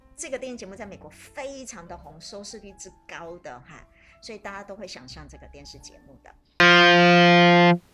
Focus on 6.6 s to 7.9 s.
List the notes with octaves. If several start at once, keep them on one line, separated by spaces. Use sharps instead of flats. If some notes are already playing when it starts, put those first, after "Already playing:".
Already playing: F3